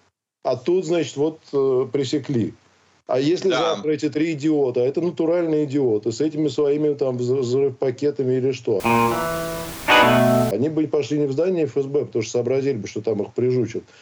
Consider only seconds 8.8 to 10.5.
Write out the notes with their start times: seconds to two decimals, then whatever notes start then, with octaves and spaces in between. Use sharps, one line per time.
8.85 A#2
9.11 E3
9.88 D4 D#4 F#4 G#4 A#4 B4
10.01 B2 A3